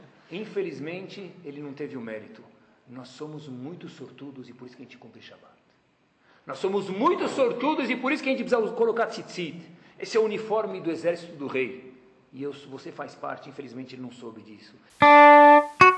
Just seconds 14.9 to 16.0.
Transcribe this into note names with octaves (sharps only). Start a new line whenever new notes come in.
D4
F#4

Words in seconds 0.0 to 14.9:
Infelizmente, ele não teve o mérito. Nós somos muito sortudos e por isso que a gente cumpre Shabbat. Nós somos muito sortudos e por isso que a gente precisa colocar tzitzit. Esse é o uniforme do exército do rei. E eu, você faz parte, infelizmente ele não soube disso.